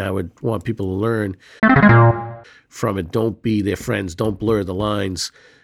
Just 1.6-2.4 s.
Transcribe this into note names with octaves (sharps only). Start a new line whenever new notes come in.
A3
C4
C#3
G#3
A#2